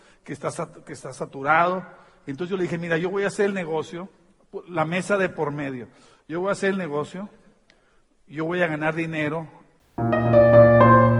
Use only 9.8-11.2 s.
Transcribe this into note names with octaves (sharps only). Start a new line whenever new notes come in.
A#2
D#5
A#2
D5
A#2 D5
A#2 C5